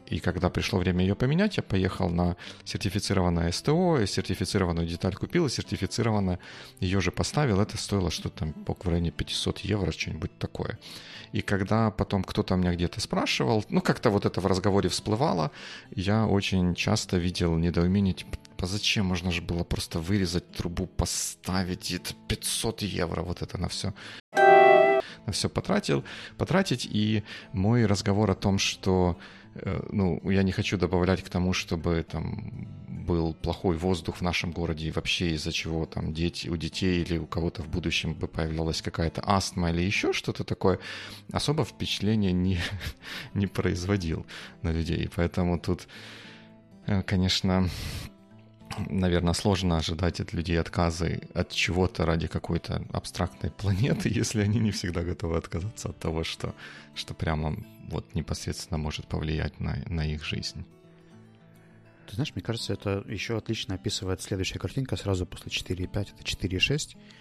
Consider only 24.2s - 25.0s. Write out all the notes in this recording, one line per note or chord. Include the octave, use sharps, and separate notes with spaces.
F#4 G4 D#5 E5 G5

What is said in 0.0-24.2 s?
И когда пришло время ее поменять, я поехал на сертифицированное СТО, сертифицированную деталь купил, и сертифицированно ее же поставил. Это стоило что-то там в районе 500 евро, что-нибудь такое. И когда потом кто-то меня где-то спрашивал, ну как-то вот это в разговоре всплывало, я очень часто видел недоумение, типа, а зачем? Можно же было просто вырезать трубу, поставить, это 500 евро вот это на все,